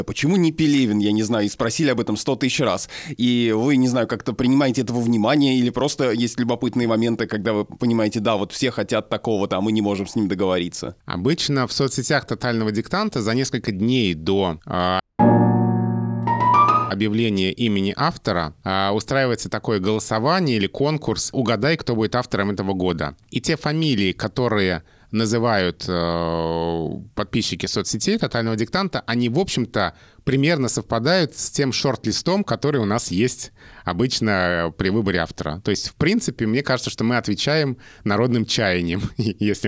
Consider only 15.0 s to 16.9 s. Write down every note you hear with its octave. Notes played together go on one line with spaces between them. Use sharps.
A#2 F#3 B3 D4 G#5
A#5
B5
D6
D#6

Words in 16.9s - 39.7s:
объявления имени автора э, устраивается такое голосование или конкурс «Угадай, кто будет автором этого года». И те фамилии, которые называют э, подписчики соцсетей тотального диктанта, они, в общем-то, примерно совпадают с тем шорт-листом, который у нас есть обычно при выборе автора. То есть, в принципе, мне кажется, что мы отвечаем народным чаянием, если